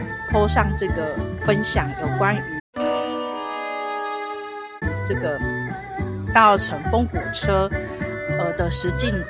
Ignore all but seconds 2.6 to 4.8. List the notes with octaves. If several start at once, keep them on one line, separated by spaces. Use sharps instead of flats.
B3 D#4 D5
G#4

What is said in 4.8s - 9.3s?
这个大稻城风骨车呃的实境